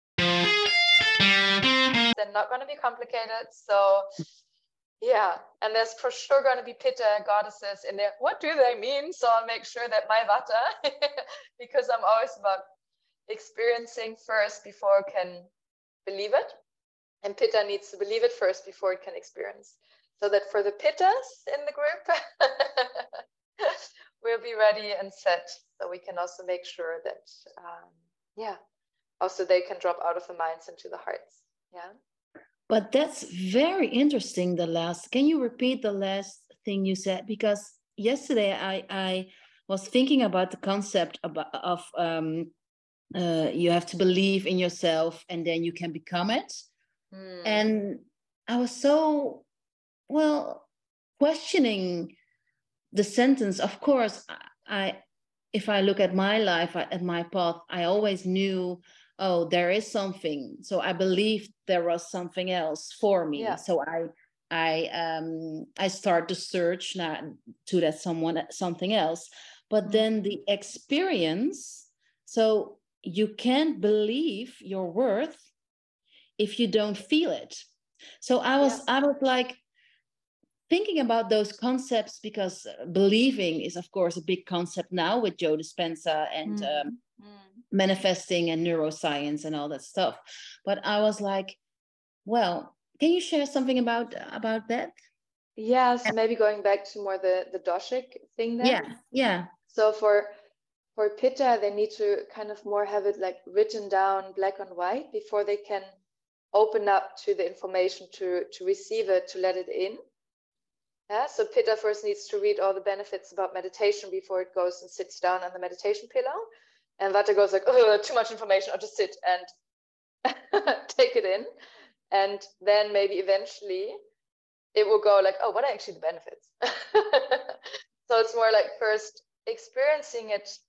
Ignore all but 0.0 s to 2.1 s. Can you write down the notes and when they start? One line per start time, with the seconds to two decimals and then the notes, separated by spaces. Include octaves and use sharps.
0.19 F3
0.44 G#4
0.66 F5
1.01 A4
1.20 G3
1.64 C4
1.94 A#3